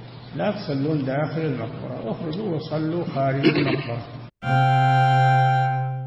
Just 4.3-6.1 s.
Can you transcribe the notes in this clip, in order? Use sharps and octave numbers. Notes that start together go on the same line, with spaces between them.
C3 F5 G5